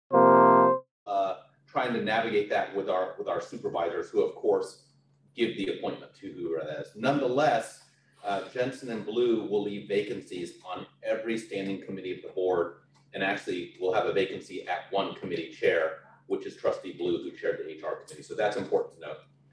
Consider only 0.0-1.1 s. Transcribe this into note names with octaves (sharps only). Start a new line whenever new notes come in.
C3 F3 A#3 C5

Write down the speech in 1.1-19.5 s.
uh, trying to navigate that with our, with our supervisors, who of course give the appointment to whoever that is. Nonetheless, uh, Jensen and Blue will leave vacancies on every standing committee of the board and actually we'll have a vacancy at one committee chair, which is Trustee Blue, who chaired the HR committee. So that's important to note.